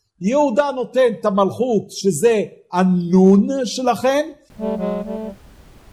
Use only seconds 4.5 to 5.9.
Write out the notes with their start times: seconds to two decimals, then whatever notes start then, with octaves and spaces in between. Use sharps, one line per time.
4.59 G3 A3
4.77 F#3 G#3
5.04 G3 A3
5.20 G3